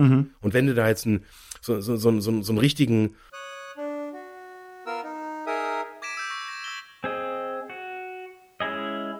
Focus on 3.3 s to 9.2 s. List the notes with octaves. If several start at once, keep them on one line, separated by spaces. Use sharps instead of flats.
C#5 D#6 F#6
D4
F#4
B3 F4 A#4 E6
D#4
D#4 G#4 A#4 E5 D#6
D6 G#6 A#6 B6 D7 E7
D6 E6 G6
C#6 A#6
G6 A#6
E6 A#6 G7
C4 G#4 D#5
F#4
G#3 C#4 E4 G#4 D#5